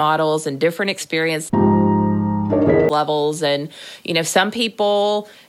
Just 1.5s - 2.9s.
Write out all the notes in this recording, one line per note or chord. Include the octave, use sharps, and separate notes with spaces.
G#2 F3 G4 A#5
D4 D#4 A#4 C#5
E2 G#4 A#4 C#5 D#5 B6